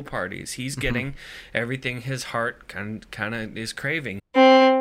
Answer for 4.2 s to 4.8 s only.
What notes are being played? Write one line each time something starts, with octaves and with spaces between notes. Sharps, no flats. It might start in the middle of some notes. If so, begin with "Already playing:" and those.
C4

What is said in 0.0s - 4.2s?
parties. He's mm-hmm. getting everything his heart kind kind of is craving.